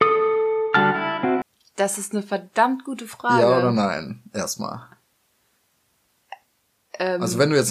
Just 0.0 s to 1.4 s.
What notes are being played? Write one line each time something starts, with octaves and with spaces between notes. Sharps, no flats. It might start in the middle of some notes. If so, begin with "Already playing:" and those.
A4 D#6
D3 G3 F#4 A5 F6
E4
C4 F#4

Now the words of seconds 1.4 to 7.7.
Das ist eine verdammt gute Frage. Ja oder nein? Erstmal. Ähm, also wenn du jetzt